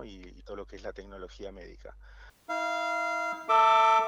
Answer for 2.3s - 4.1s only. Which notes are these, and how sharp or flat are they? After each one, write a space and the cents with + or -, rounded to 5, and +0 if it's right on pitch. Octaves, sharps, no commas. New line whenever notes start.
E4 -40 F5 -20
A4 +30 E5 +0 D6 +0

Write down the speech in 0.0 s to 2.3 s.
Y, todo lo que es la tecnología médica.